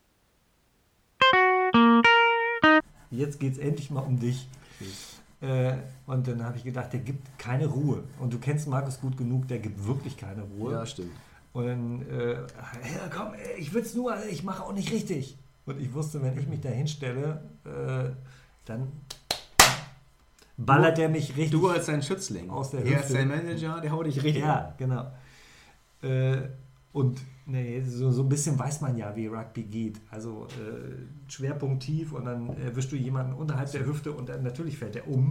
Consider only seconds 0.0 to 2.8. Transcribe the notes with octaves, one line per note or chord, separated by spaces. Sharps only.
C5
F#4
A#3
A#4
D#4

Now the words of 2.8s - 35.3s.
jetzt geht es endlich mal um dich. Äh, und dann habe ich gedacht, der gibt keine Ruhe. Und du kennst Markus gut genug, der gibt wirklich keine Ruhe. Ja, stimmt. Und dann, äh, ja, komm, ich will's nur, ich mache auch nicht richtig. Und ich wusste, wenn ich mich da hinstelle, äh, dann ballert er mich richtig. Du als sein Schützling. Aus der Er Hüfte. ist sein Manager, der haut dich richtig. Ja, genau. Äh, und nee, so, so ein bisschen weiß man ja, wie Rugby geht. Also äh, Schwerpunkt tief und dann erwischst du jemanden unterhalb der Hüfte und dann natürlich fällt er um.